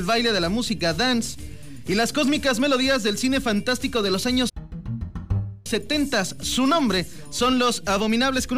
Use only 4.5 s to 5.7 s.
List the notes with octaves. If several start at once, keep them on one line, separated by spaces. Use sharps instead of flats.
D#3
E3
A#2
F2
F2
G2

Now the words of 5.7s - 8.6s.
70. Su nombre son Los Abominables con